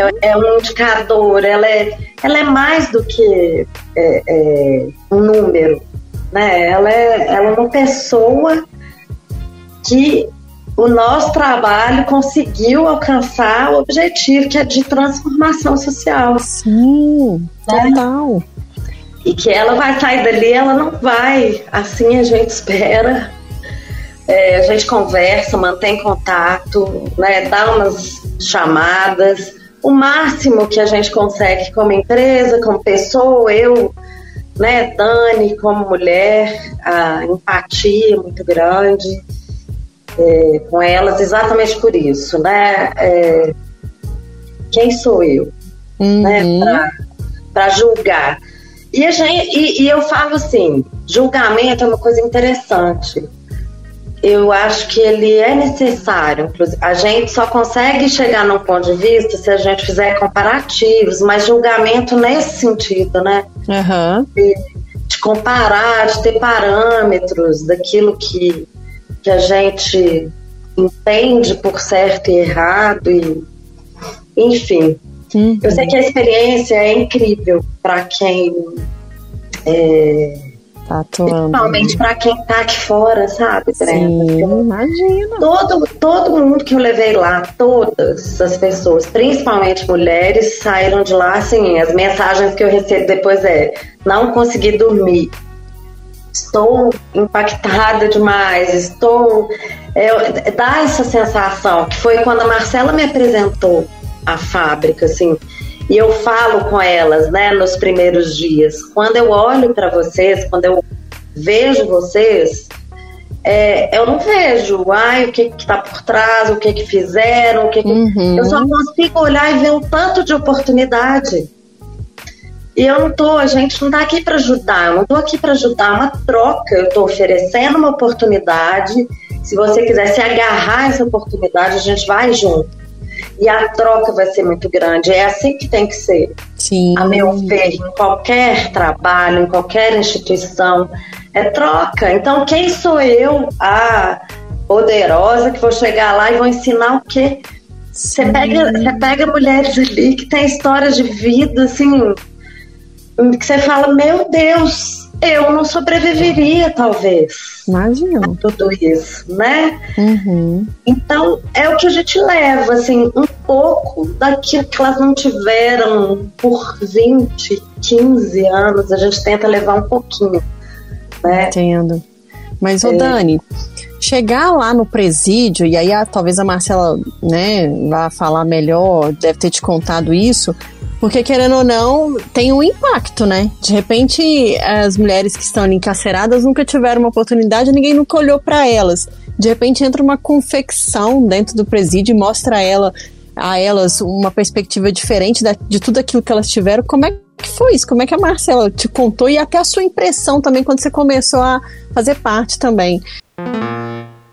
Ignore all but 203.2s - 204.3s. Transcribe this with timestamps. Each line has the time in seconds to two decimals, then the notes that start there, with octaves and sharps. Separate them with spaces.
203.38 F3
203.46 B3
203.54 A3
203.61 A#2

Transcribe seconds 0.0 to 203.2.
É, é, um indicador, ela é, ela é mais do que é, um número. Né? Ela, é, ela é uma pessoa que o nosso trabalho conseguiu alcançar o objetivo que é de transformação social. Sim, né? total. E que ela vai sair dali, ela não vai. Assim a gente espera. É, a gente conversa, mantém contato, né, dá umas chamadas. O máximo que a gente consegue como empresa, como pessoa, eu, né, Dani, como mulher, a empatia muito grande é, com elas, exatamente por isso, né? É, quem sou eu, né, uhum. né, para julgar? E, a gente, e, e eu falo assim: julgamento é uma coisa interessante. Eu acho que ele é necessário. A gente só consegue chegar num ponto de vista se a gente fizer comparativos, mas julgamento nesse sentido, né? Uhum. De, de comparar, de ter parâmetros daquilo que, que a gente entende por certo e errado, e, enfim. Uhum. Eu sei que a experiência é incrível para quem. É, atuando. Principalmente para quem tá aqui fora, sabe, Brenda? Sim, imagina. Todo, todo mundo que eu levei lá, todas as pessoas, principalmente mulheres, saíram de lá assim. As mensagens que eu recebo depois é: não consegui dormir. Estou impactada demais, estou. É, dá essa sensação, que foi quando a Marcela me apresentou a fábrica, assim. E eu falo com elas, né, nos primeiros dias. Quando eu olho para vocês, quando eu vejo vocês, é, eu não vejo, ai, o que que tá por trás, o que que fizeram, o que, que... Uhum. eu só consigo olhar e ver um tanto de oportunidade. E eu não tô, a gente não tá aqui para ajudar, eu não tô aqui para ajudar, é uma troca. Eu tô oferecendo uma oportunidade. Se você quiser se agarrar essa oportunidade, a gente vai junto. E a troca vai ser muito grande. É assim que tem que ser. Sim. A meu ver, em qualquer trabalho, em qualquer instituição, é troca. Então, quem sou eu, a poderosa, que vou chegar lá e vou ensinar o quê? Você pega, você pega mulheres ali que têm histórias de vida, assim, que você fala, meu Deus, eu não sobreviveria, talvez. Imagina. Tudo isso, né? Uhum. Então, é o que a gente leva, assim, um pouco daquilo que elas não tiveram por 20, 15 anos, a gente tenta levar um pouquinho, né? Entendo. Mas, ô É. Dani, chegar lá no presídio, e aí a- talvez a Marcela, né, vá falar melhor, deve ter te contado isso, porque querendo ou não, tem um impacto, né? De repente, as mulheres que estão ali encarceradas nunca tiveram uma oportunidade, ninguém nunca olhou para elas. De repente entra uma confecção dentro do presídio e mostra a ela a elas uma perspectiva diferente de tudo aquilo que elas tiveram. Como é que foi isso? Como é que a Marcela te contou e até a sua impressão também quando você começou a fazer parte também